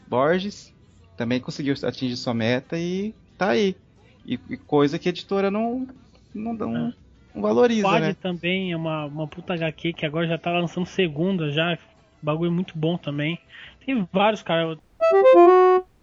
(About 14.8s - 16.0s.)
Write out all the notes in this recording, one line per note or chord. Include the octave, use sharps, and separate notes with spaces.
E5
G4
C5
F4
F#4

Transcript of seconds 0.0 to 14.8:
Borges, também conseguiu atingir sua meta e tá aí. E, e coisa que a editora não, não, não, é. não valoriza, Quad né? também é uma, uma puta HQ que agora já tá lançando segunda já, bagulho muito bom também. Tem vários, cara,